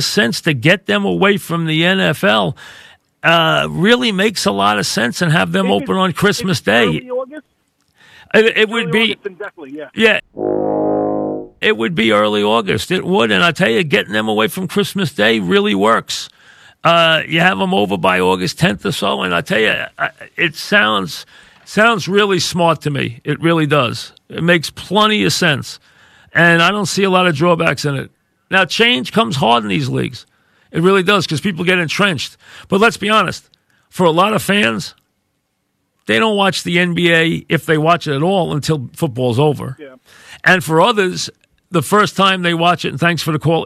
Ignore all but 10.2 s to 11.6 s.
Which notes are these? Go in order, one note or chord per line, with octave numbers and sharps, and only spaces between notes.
G#1 G#2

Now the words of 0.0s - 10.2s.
sense to get them away from the NFL uh, really makes a lot of sense and have them If open on Christmas Day. August? It, it would be definitely, yeah. Yeah,